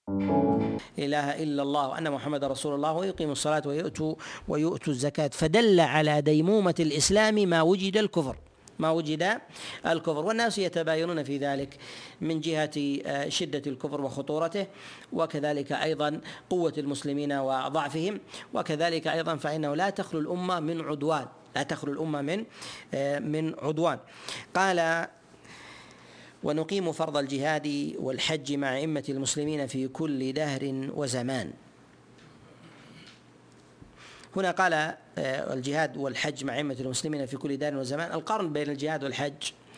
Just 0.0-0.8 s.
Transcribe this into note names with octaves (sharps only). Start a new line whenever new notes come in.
G2
E3 A3 C#4
A2